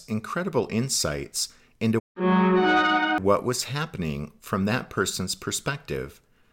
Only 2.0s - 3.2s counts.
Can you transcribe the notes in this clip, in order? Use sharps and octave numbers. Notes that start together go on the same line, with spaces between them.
F#3 G#3
D#4 F#5